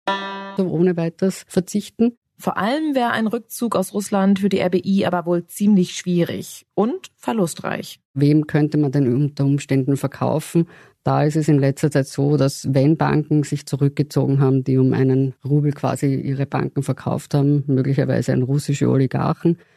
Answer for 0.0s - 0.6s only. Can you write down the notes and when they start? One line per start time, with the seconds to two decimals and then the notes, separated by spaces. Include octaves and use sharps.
0.08 G3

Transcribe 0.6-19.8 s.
so ohne weiteres verzichten. Vor allem wäre ein Rückzug aus Russland für die RBI aber wohl ziemlich schwierig und verlustreich. Wem könnte man denn unter Umständen verkaufen? Da ist es in letzter Zeit so, dass wenn Banken sich zurückgezogen haben, die um einen Rubel quasi ihre Banken verkauft haben, möglicherweise ein russische Oligarchen,